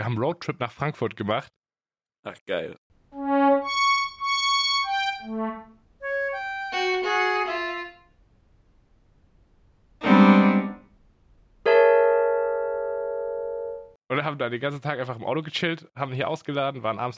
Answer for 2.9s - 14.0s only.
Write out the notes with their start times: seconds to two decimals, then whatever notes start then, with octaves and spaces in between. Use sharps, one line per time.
3.14 C#4
3.64 C#6
4.20 C#6
4.85 G5
5.22 A3
6.01 C#5
6.32 G5
6.72 F#4
7.04 F#4 G#4
7.47 F4 E5
10.01 G3 G#3 B3 C4 D4 D#4
11.66 G#4 A#4 C#5 E5 A5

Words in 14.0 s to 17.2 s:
und haben da den ganzen Tag einfach im Auto gechillt, haben hier ausgeladen, waren abends